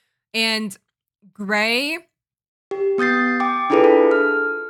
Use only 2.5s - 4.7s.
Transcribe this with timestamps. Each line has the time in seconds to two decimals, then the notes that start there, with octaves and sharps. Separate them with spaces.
2.71 G4
2.98 B3 D#6 G6 A6 C7
3.40 G5 D6
3.70 D4 E4 F4 G#4 A4 B4
3.84 A4
4.11 F6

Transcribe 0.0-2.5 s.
And gray,